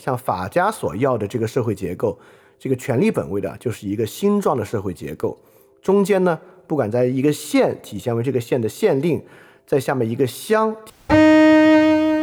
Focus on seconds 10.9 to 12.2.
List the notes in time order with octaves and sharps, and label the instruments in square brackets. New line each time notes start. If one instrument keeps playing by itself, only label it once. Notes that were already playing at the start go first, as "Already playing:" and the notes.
[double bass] D#4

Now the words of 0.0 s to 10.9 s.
像法家所要的这个社会结构，这个权力本位的，就是一个星状的社会结构。中间呢，不管在一个县体现为这个县的县令，在下面一个乡